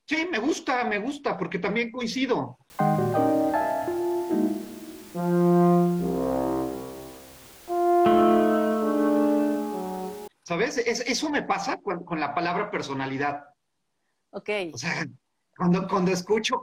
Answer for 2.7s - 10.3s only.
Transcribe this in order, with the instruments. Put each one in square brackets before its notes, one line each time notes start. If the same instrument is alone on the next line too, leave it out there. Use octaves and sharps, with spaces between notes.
[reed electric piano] D#3 G#3 D#5 F#5 G5 C6
A#2 F#4 G4 D5
C#4 D#4 A#4 D5 D#5 G5
E5 F5 G#5 A5
F4
G#3 A#3 D#4 E4 F#4
[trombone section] F3
C2
[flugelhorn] F4
[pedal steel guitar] A3 [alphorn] D#4
[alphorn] D4 [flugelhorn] G#4
[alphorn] F#3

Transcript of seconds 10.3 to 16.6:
¿sabes? eso me pasa con, con, la palabra personalidad. Ok. O sea, cuando, cuando escucho